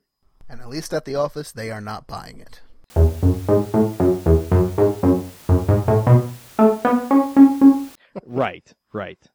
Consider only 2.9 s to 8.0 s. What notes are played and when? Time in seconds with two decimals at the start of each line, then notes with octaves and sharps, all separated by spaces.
2.96 E2
3.23 F#2
3.49 G#2
3.74 A2
4.00 F#2
4.26 E2
4.51 F#2
4.78 G#2
5.03 F#2
5.49 F#2
5.68 G#2
5.88 A2
6.07 B2
6.59 A3
6.85 B3
7.11 C#4
7.37 C#4
7.61 C#4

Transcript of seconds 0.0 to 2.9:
And at least at the office, they are not buying it.